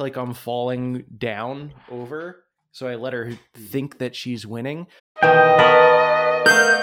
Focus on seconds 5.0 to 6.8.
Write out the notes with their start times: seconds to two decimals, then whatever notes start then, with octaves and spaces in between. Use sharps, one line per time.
5.23 B2 D#3 E3 D#5 G5
5.59 B3 F#4 A#4 B4 A5 B5
6.46 A3 A#4 F5 F#5 G6